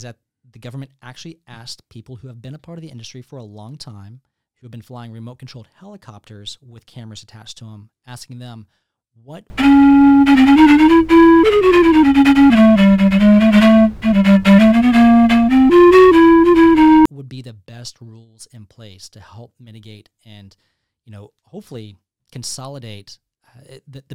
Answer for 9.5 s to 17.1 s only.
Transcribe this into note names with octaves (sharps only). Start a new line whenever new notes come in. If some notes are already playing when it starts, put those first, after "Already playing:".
C4
C#4
C#4
C4
C#4
D#4
D4
D#4
E4
E4
A4
G#4
F#4
F4
E4
D#4
C#4
C#4
C#4
C#4
A#3
A3
G3
G3
G3
G#3
A3
G#3
A3
A3
G3
G3
G3
A3
A#3
B3
A#3
A#3
C4
F4
F#4
E4
F4
E4
D#4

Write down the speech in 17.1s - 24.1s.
would be the best rules in place to help mitigate and, you know, hopefully consolidate uh, the, the